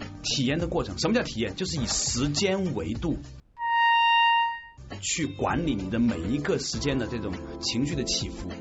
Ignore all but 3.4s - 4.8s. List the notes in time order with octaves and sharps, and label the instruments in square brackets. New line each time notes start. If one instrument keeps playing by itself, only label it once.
[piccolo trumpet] A#5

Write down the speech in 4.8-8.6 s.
去管理你的每一个时间的这种情绪的起伏。